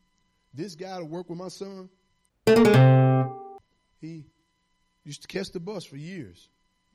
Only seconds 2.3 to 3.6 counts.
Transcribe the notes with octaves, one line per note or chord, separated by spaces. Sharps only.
A3
A#3
G#3
C3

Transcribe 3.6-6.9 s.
he used to catch the bus for years.